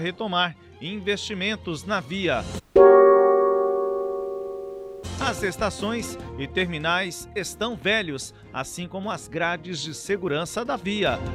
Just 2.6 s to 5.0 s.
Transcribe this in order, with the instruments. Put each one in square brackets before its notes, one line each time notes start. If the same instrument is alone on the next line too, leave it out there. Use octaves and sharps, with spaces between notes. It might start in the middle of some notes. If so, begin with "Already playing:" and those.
[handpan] F#4 G4 A#4 C#5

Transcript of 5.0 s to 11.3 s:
As estações e terminais estão velhos, assim como as grades de segurança da via.